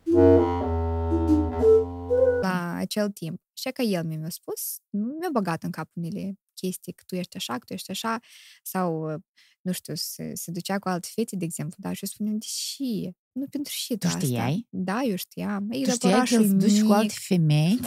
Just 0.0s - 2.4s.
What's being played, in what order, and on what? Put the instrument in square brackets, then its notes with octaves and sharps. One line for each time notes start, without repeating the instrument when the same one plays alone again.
[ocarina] E4
[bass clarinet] F#2 [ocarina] F4
[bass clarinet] F2
E2
[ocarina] E4
D#4
[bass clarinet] E2
[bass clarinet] F2 [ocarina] A4
[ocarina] B4
C5
B4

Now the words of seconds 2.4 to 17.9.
la acel timp. Și că el mi-a spus, mi-a băgat în cap unele chestii, că tu ești așa, că tu ești așa, sau, nu știu, se, se ducea cu alte fete, de exemplu, dar și eu spuneam, deși, nu pentru și tu asta. știai? Da, eu știam. Ei, tu știai că îți duci cu alte femei?